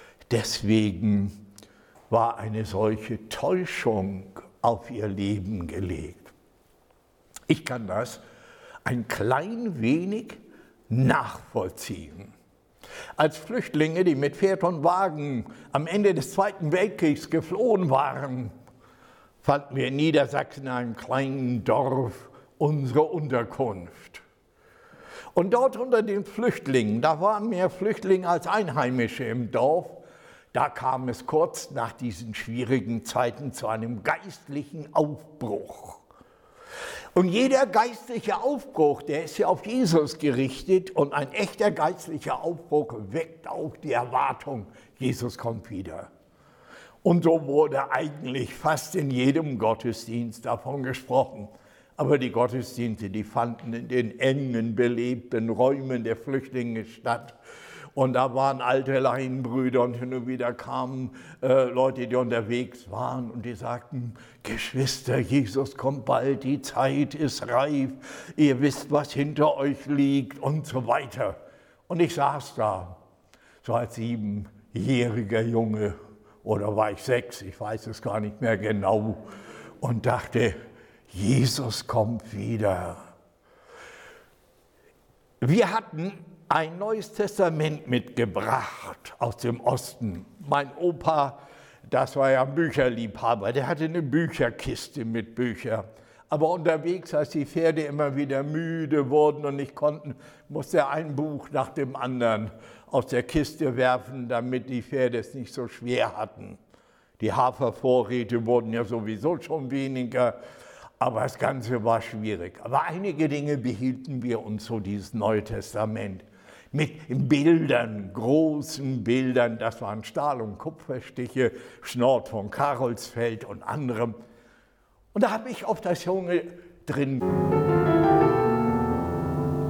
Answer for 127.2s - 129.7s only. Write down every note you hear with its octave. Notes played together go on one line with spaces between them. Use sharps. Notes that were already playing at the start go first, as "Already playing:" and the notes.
Already playing: F#2 F#3 G#4
G#1
D3 A4 A5
F4 F5
D2
E4 E5
D2
G4 G5
B2 A4 A5
A#3
E2
F2
G1
G1